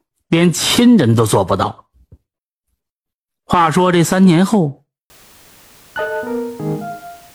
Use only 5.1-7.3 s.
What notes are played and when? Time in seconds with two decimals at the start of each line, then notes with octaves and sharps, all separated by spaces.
5.96 A4 D#5 A5 F#6
6.23 B3 A#4
6.60 D#3 G#3 A#3 G#4
6.81 F5